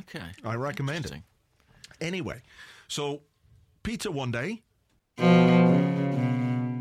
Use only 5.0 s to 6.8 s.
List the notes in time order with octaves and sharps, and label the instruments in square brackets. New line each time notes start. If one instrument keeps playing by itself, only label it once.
[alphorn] B2 [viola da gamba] F3
[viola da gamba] C#3
B2